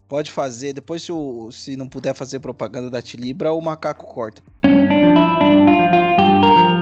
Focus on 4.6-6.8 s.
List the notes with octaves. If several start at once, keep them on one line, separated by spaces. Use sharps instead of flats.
G2 C#4
D4
F3
E4
G2 D4
F4
F3
F4
G2 G4
A#4
F3